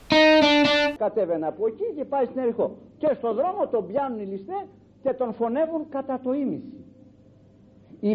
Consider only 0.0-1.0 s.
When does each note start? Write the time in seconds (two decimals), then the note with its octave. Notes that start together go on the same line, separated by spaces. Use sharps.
0.12 D#4
0.42 D4
0.65 D4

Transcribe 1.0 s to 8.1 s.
κατέβαινε από εκεί και πάει στην Ερυχό. Και στο δρόμο τον πιάνουν οι ληστές και τον φωνεύουν κατά το ίμιση οι